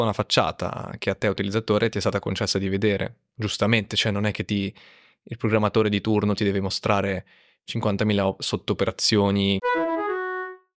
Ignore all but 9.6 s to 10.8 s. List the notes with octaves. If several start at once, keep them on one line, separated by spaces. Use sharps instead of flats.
B4
E4
E4
G#4
F#4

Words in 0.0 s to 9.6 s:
una facciata che a te utilizzatore ti è stata concessa di vedere, giustamente, cioè non è che ti, il programmatore di turno ti deve mostrare 50.000 sottooperazioni